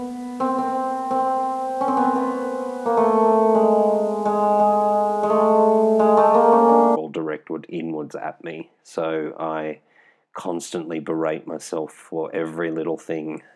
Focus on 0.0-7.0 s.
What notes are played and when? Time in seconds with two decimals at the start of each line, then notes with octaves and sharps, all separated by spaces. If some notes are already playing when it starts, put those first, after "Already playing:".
Already playing: B3
0.40 C4
0.59 C4
1.11 C4
1.81 C#4
1.88 C4
1.97 B3
2.04 C4
2.16 B3
2.86 A#3
2.97 A3
3.55 G#3
4.25 G#3
4.60 G#3
5.23 G#3
5.30 A3
5.99 G#3
6.17 A3
6.34 A#3
6.52 C#4
6.69 D4